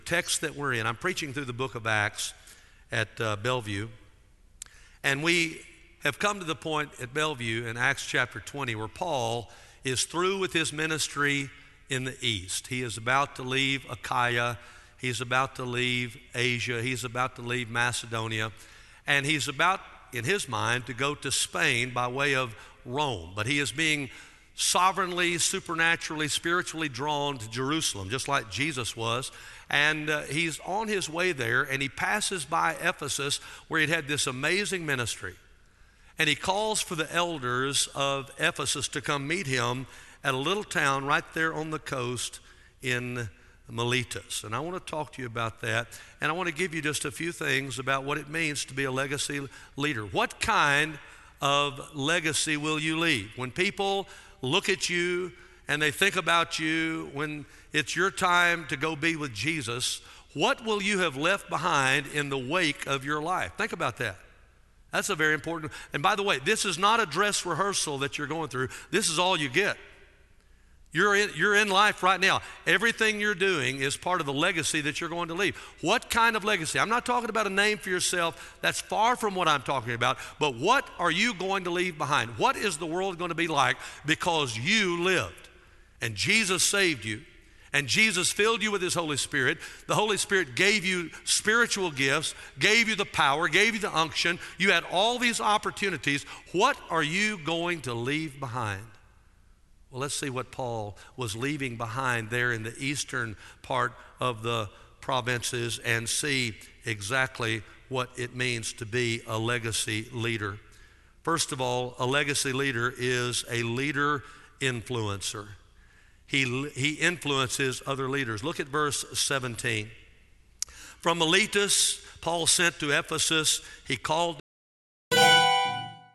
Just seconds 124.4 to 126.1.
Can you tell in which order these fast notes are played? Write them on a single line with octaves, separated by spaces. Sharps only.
B4 G5 F#5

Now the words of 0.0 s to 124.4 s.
text that we're in, I'm preaching through the book of Acts at uh, Bellevue, and we have come to the point at Bellevue in Acts chapter 20 where Paul is through with his ministry in the east. He is about to leave Achaia He's about to leave Asia. He's about to leave Macedonia. And he's about, in his mind, to go to Spain by way of Rome. But he is being sovereignly, supernaturally, spiritually drawn to Jerusalem, just like Jesus was. And uh, he's on his way there, and he passes by Ephesus, where he'd had this amazing ministry. And he calls for the elders of Ephesus to come meet him at a little town right there on the coast in Miletus. And I want to talk to you about that. And I want to give you just a few things about what it means to be a legacy leader. What kind of legacy will you leave? When people look at you and they think about you, when it's your time to go be with Jesus, what will you have left behind in the wake of your life? Think about that. That's a very important. And by the way, this is not a dress rehearsal that you're going through. This is all you get. You're in, you're in life right now. Everything you're doing is part of the legacy that you're going to leave. What kind of legacy? I'm not talking about a name for yourself. That's far from what I'm talking about. But what are you going to leave behind? What is the world going to be like because you lived and Jesus saved you? and Jesus filled you with His Holy Spirit. The Holy Spirit gave you spiritual gifts, gave you the power, gave you the unction. You had all these opportunities. What are you going to leave behind? Well, let's see what Paul was leaving behind there in the eastern part of the provinces and see exactly what it means to be a legacy leader. First of all, a legacy leader is a leader influencer. He, he influences other leaders. Look at verse 17. From Miletus, Paul sent to Ephesus, he called